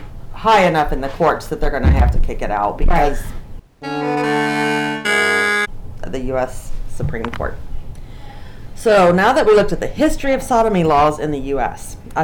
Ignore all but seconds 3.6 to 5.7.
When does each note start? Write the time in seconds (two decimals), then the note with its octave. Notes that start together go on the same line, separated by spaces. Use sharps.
3.83 D3 C#4
4.02 B3
4.17 B3
4.23 A3
5.05 F#2 G#3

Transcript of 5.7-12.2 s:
of the U.S. Supreme Court. So now that we looked at the history of sodomy laws in the U.S., I